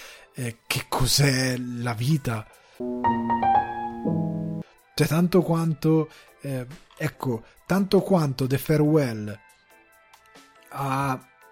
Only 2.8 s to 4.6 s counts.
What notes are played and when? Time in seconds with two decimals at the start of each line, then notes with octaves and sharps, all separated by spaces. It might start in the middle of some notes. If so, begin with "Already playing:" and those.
Already playing: B2
3.04 A#2 A#5
3.30 A#5
3.43 G5
3.55 G#5
4.05 G#2 E3